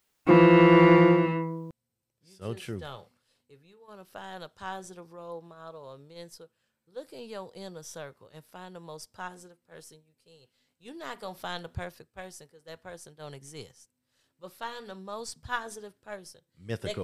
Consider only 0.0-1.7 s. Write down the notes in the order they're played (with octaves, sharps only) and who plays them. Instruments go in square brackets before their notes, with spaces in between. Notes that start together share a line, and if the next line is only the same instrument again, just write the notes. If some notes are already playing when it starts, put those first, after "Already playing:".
[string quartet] E3 [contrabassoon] F3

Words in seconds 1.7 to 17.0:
You So true. don't. If you want to find a positive role model or mentor, look in your inner circle and find the most positive person you can. You're not gonna find the perfect person because that person don't exist. But find the most positive person Mythical.